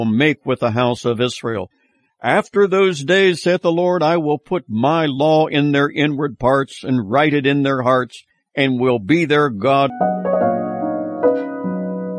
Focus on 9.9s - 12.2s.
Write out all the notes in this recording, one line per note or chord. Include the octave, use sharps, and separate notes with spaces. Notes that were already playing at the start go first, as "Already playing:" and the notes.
Already playing: B3 F#5
F#3 D#5 F#5
C#5
D#5
A#2 C#5 F5
D#4
C#4 B4 D#5
F#3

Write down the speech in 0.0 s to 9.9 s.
make with the house of Israel. After those days, saith the Lord, I will put my law in their inward parts and write it in their hearts, and will be their God,